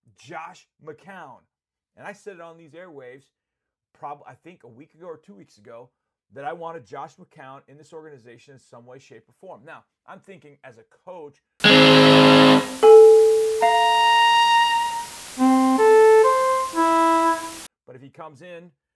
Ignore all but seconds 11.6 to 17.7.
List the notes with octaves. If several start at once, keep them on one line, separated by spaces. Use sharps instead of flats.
G#3 C4
A4 G#5
F5 A#5
C4
A4
C5
E4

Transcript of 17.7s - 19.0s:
but if he comes in